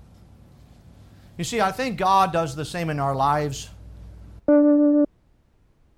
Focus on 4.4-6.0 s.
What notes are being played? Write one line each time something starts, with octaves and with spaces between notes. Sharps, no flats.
D4